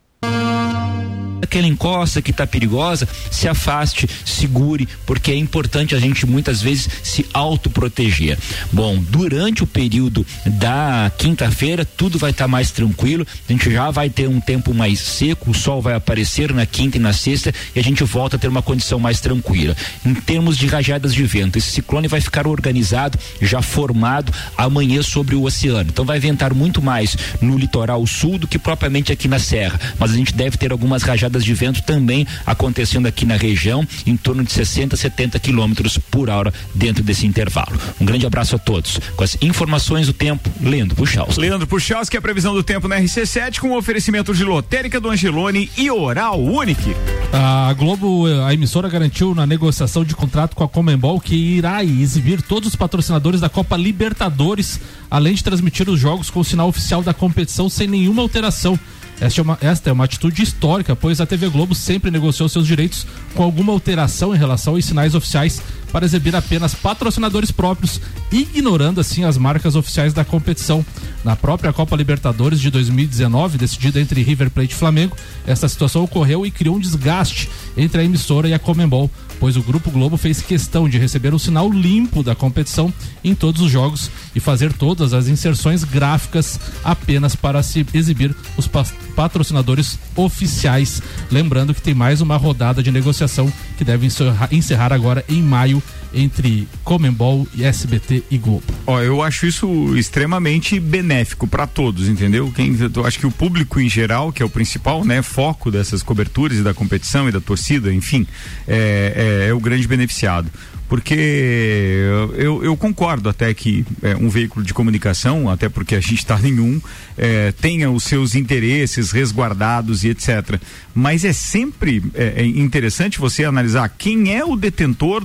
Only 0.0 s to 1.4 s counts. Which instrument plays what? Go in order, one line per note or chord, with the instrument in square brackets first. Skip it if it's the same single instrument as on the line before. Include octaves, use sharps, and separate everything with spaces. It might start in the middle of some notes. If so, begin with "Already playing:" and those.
[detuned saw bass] A2 [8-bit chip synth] A#3
[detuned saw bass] G2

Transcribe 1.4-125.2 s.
aquela encosta que está perigosa? Se afaste, segure, porque é importante a gente muitas vezes se autoproteger. Bom, durante o período da quinta-feira, tudo vai estar tá mais tranquilo. A gente já vai ter um tempo mais seco, o sol vai aparecer na quinta e na sexta e a gente volta a ter uma condição mais tranquila. Em termos de rajadas de vento, esse ciclone vai ficar organizado, já formado amanhã sobre o oceano. Então vai ventar muito mais no litoral sul do que propriamente aqui na serra, mas a gente deve ter algumas rajadas de vento também acontecendo aqui na região, em torno de 60, 70 quilômetros por hora dentro desse intervalo. Um grande abraço a todos. Com as informações do tempo, Leandro Puchalski. Leandro Puchalski, a previsão do tempo na RC7 com o oferecimento de lotérica do Angelone e Oral Unique. A Globo, a emissora garantiu na negociação de contrato com a Comembol que irá exibir todos os patrocinadores da Copa Libertadores, além de transmitir os jogos com o sinal oficial da competição sem nenhuma alteração. Esta é, uma, esta é uma atitude histórica, pois a TV Globo sempre negociou seus direitos com alguma alteração em relação aos sinais oficiais para exibir apenas patrocinadores próprios, ignorando assim as marcas oficiais da competição. Na própria Copa Libertadores de 2019, decidida entre River Plate e Flamengo, essa situação ocorreu e criou um desgaste entre a emissora e a Comembol, pois o Grupo Globo fez questão de receber o sinal limpo da competição em todos os jogos e fazer todas as inserções gráficas apenas para se exibir os patrocinadores oficiais. Lembrando que tem mais uma rodada de negociação que deve encerrar agora em maio entre Comembol, SBT e Globo. Ó, eu acho isso extremamente benéfico para todos, entendeu? Quem, eu acho que o público em geral, que é o principal, né, foco dessas coberturas e da competição e da torcida, enfim, é, é, é o grande beneficiado porque eu, eu, concordo até que é, um veículo de comunicação, até porque a gente está nenhum, é, tenha os seus interesses resguardados e etc. Mas é sempre é, é, interessante você analisar quem é o detentor